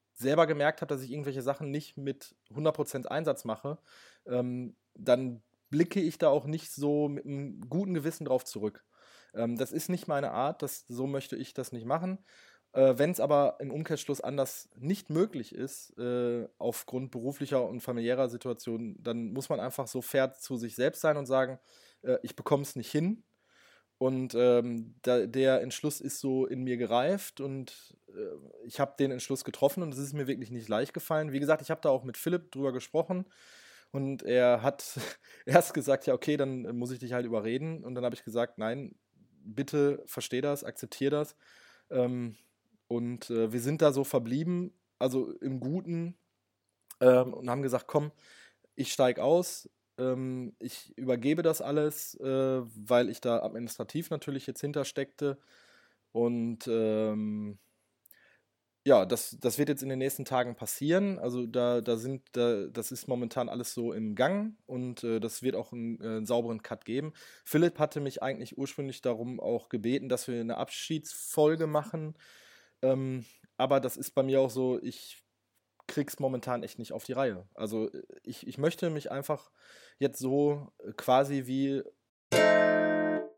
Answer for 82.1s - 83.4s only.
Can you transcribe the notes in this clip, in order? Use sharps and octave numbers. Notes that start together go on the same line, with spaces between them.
F3 A3 D#4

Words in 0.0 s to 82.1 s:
selber gemerkt habe, dass ich irgendwelche Sachen nicht mit 100% Einsatz mache, ähm, dann blicke ich da auch nicht so mit einem guten Gewissen drauf zurück. Ähm, das ist nicht meine Art, das, so möchte ich das nicht machen. Äh, Wenn es aber im Umkehrschluss anders nicht möglich ist, äh, aufgrund beruflicher und familiärer Situationen, dann muss man einfach so fair zu sich selbst sein und sagen, äh, ich bekomme es nicht hin. Und ähm, da, der Entschluss ist so in mir gereift und äh, ich habe den Entschluss getroffen und es ist mir wirklich nicht leicht gefallen. Wie gesagt, ich habe da auch mit Philipp drüber gesprochen. Und er hat erst gesagt, ja, okay, dann muss ich dich halt überreden. Und dann habe ich gesagt, nein, bitte versteh das, akzeptier das. Ähm, und äh, wir sind da so verblieben, also im Guten, ähm, und haben gesagt, komm, ich steige aus, ähm, ich übergebe das alles, äh, weil ich da administrativ natürlich jetzt hintersteckte. Und ähm, ja, das, das wird jetzt in den nächsten Tagen passieren. Also da, da sind, da, das ist momentan alles so im Gang und äh, das wird auch einen, äh, einen, sauberen Cut geben. Philipp hatte mich eigentlich ursprünglich darum auch gebeten, dass wir eine Abschiedsfolge machen. Ähm, aber das ist bei mir auch so, ich krieg's momentan echt nicht auf die Reihe. Also ich, ich möchte mich einfach jetzt so quasi wie